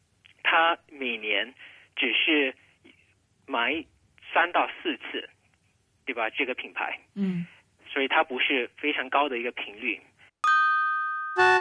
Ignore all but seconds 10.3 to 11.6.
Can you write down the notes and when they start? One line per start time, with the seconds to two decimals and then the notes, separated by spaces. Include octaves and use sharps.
10.44 D#6 G6
11.38 F#4 A5